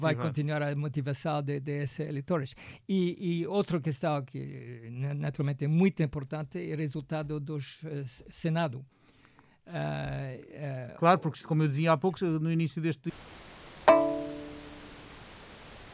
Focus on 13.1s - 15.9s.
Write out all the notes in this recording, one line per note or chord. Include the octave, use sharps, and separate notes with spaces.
D3 E4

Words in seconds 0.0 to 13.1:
vai continuar a motivação de, desses eleitores. E, e outra questão que naturalmente é muito importante é o resultado do uh, Senado. Claro, porque, como eu dizia há pouco, no início deste